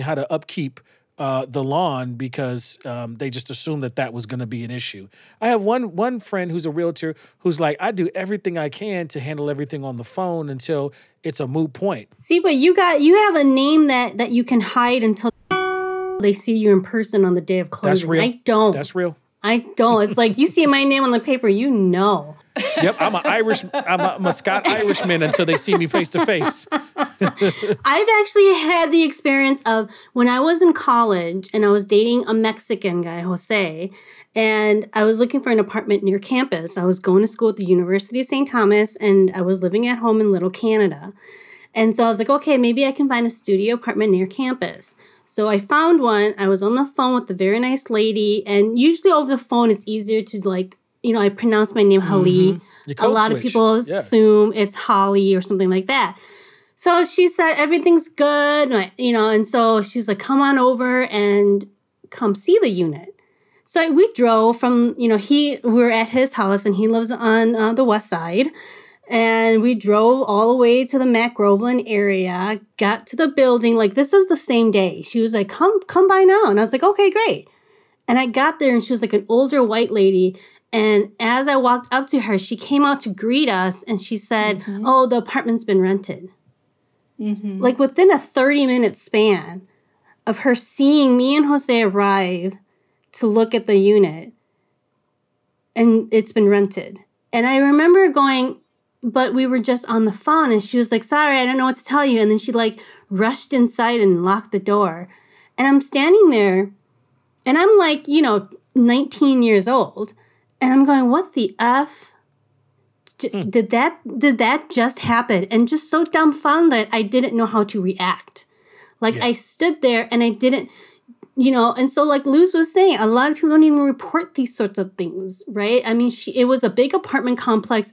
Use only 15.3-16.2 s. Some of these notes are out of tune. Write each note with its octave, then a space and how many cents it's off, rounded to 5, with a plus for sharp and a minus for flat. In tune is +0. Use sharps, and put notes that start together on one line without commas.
F#4 +20 D6 -30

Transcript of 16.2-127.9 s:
they see you in person on the day of closing. That's real. I don't. That's real. I don't. It's like you see my name on the paper, you know. Yep, I'm an Irish. I'm a Muscat Irishman until they see me face to face. I've actually had the experience of when I was in college and I was dating a Mexican guy, Jose, and I was looking for an apartment near campus. I was going to school at the University of St. Thomas, and I was living at home in Little Canada. And so I was like, okay, maybe I can find a studio apartment near campus. So I found one. I was on the phone with a very nice lady, and usually over the phone, it's easier to like, you know, I pronounce my name Holly. Mm-hmm. A lot switch. of people yeah. assume it's Holly or something like that. So she said everything's good, you know, and so she's like, come on over and come see the unit. So we drove from, you know, he we were at his house and he lives on uh, the west side and we drove all the way to the Mac-Groveland area, got to the building. Like, this is the same day. She was like, come, come by now. And I was like, okay, great. And I got there and she was like an older white lady. And as I walked up to her, she came out to greet us and she said, mm-hmm. oh, the apartment's been rented. Mm-hmm. Like within a 30 minute span of her seeing me and Jose arrive to look at the unit, and it's been rented. And I remember going, but we were just on the phone and she was like, sorry, I don't know what to tell you. And then she like rushed inside and locked the door. And I'm standing there and I'm like, you know, 19 years old. And I'm going, what the F? Hmm. Did that did that just happen? And just so dumbfounded, I didn't know how to react. Like yeah. I stood there and I didn't, you know, and so like Luz was saying, a lot of people don't even report these sorts of things, right? I mean, she it was a big apartment complex.